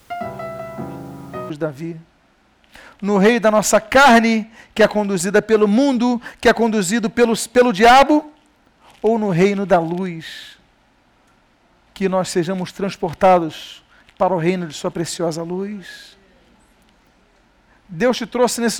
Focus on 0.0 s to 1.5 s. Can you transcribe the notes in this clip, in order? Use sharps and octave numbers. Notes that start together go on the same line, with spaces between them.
F5
C#2 B2 G3 E5
E5
E5
F2 C#3 E3 G3
B2 F#3 D#5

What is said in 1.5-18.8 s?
de Davi? No rei da nossa carne, que é conduzida pelo mundo, que é conduzido pelo, pelo diabo, ou no reino da luz, que nós sejamos transportados para o reino de Sua preciosa luz. Deus te trouxe nesse